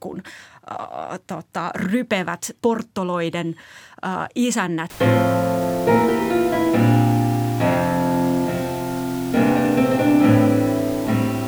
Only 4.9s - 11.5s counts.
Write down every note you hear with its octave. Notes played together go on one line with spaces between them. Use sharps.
A2 F3 A3 C4 C5
E2 E3 A#3 A#4
G4
F4
E4
A#2 G3 C4 D4
F2 C3 F3
C3 F3 C4
E2 C3 G3 A#3 D4
D4
C4
C4
D4
A2 E3 G3 C4
A2 G3 C4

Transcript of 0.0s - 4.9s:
kuin, ää, tota, rypevät porttoloiden ää, isännät